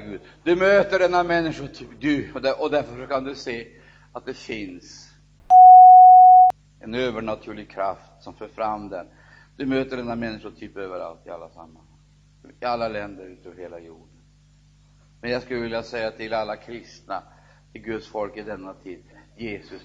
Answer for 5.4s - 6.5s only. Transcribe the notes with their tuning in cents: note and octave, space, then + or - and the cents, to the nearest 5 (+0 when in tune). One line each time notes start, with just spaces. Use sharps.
F#5 -5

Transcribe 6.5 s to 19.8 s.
en övernaturlig kraft som för fram den. Du möter denna människotyp överallt, i alla sammanhang, i alla länder ute över hela jorden. Men jag skulle vilja säga till alla kristna, till Guds folk i denna tid, Jesus